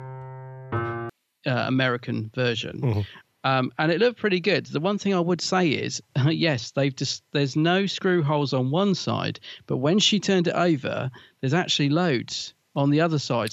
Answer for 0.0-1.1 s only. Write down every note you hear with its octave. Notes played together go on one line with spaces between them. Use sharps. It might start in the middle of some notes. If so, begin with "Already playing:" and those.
Already playing: C3
A#2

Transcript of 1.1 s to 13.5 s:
uh, American version. Um, and it looked pretty good. The one thing I would say is, yes, they've just there's no screw holes on one side, but when she turned it over, there's actually loads on the other side.